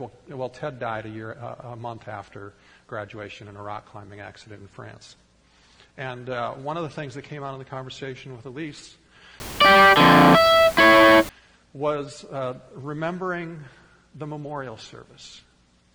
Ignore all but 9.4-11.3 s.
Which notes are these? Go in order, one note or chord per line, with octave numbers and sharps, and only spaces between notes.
G4 D5
F2 D3
E5
E4 C#5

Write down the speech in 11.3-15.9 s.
was uh, remembering the memorial service.